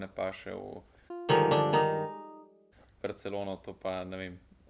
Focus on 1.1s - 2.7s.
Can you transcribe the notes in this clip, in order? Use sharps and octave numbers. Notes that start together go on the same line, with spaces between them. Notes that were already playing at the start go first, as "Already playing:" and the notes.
Already playing: F4
G2 D3 D#3 F3 G#3 D#4
D3 D4
D#3 D#4